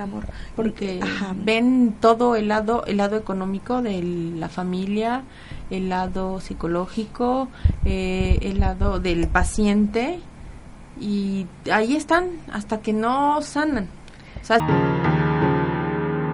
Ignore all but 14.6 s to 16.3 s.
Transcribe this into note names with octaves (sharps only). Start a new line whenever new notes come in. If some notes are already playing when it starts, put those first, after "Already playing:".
Already playing: D#2 A#5
C#3 F3
D#2
C#3 F3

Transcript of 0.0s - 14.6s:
amor. porque Ajá. ven todo el lado el lado económico de la familia el lado psicológico eh, el lado del paciente y ahí están hasta que no sanan o sea